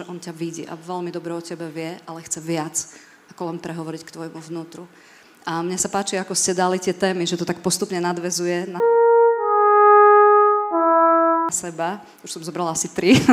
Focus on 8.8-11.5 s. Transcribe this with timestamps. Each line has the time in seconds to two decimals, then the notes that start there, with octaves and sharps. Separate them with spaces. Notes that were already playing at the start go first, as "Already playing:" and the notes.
Already playing: A#4
9.37 G#4
10.74 E4